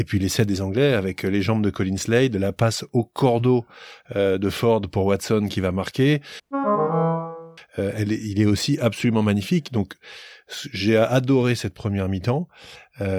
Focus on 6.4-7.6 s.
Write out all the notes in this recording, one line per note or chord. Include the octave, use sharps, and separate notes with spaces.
C#4
G#3
D#3
E3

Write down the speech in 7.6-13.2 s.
Euh, il est aussi absolument magnifique. Donc j'ai adoré cette première mi-temps.